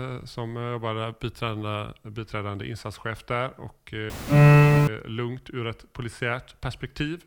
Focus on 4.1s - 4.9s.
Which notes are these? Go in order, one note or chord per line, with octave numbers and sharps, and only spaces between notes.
D3